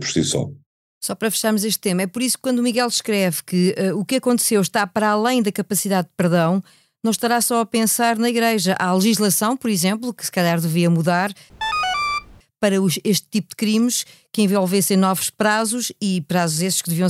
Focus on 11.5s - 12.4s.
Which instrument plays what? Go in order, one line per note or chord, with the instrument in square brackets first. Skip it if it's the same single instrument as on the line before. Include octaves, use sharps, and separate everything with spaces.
[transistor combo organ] A5
D#6
F#5
D6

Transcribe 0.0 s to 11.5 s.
por si só. Só para fecharmos este tema, é por isso que quando o Miguel escreve que uh, o que aconteceu está para além da capacidade de perdão, não estará só a pensar na Igreja. Há legislação, por exemplo, que se calhar devia mudar